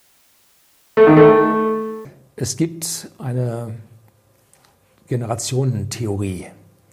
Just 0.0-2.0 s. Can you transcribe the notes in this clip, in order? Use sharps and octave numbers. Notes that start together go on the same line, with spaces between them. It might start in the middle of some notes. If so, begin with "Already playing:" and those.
A3
D#3
A3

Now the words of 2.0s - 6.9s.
Es gibt eine Generationentheorie.